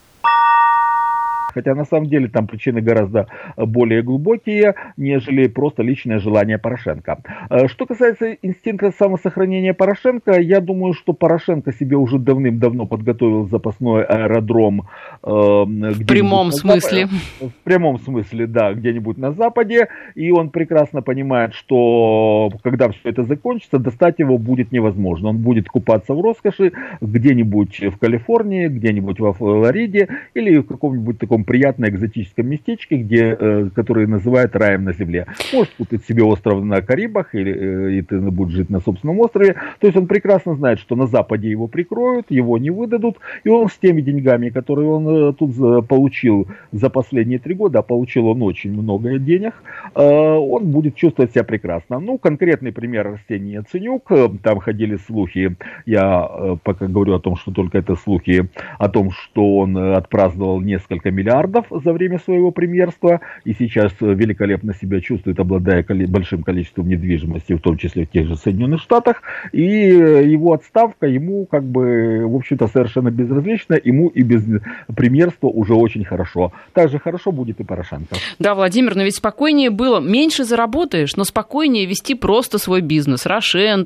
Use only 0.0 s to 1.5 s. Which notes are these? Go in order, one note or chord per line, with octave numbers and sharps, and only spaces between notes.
A#5 D6 F#6 A#6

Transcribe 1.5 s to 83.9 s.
Хотя на самом деле там причины гораздо более глубокие, нежели просто просто личное желание Порошенко. Э, что касается инстинкта самосохранения Порошенко, я думаю, что Порошенко себе уже давным-давно подготовил запасной аэродром. Э, в прямом смысле. В прямом смысле, да, где-нибудь на Западе. И он прекрасно понимает, что когда все это закончится, достать его будет невозможно. Он будет купаться в роскоши где-нибудь в Калифорнии, где-нибудь во Флориде или в каком-нибудь таком приятном экзотическом местечке, где, э, который называют раем на земле может купить себе остров на Карибах, или, э, и ты будешь жить на собственном острове. То есть он прекрасно знает, что на Западе его прикроют, его не выдадут, и он с теми деньгами, которые он э, тут получил за последние три года, а получил он очень много денег, э, он будет чувствовать себя прекрасно. Ну, конкретный пример Арсений Яценюк, там ходили слухи, я пока говорю о том, что только это слухи, о том, что он отпраздновал несколько миллиардов за время своего премьерства, и сейчас великолепно себя чувствует, обладая большим количеством недвижимости, в том числе в тех же Соединенных Штатах, и его отставка ему как бы, в общем-то, совершенно безразлична, ему и без премьерства уже очень хорошо. Также хорошо будет и Порошенко. Да, Владимир, но ведь спокойнее было, меньше заработаешь, но спокойнее вести просто свой бизнес, Рошен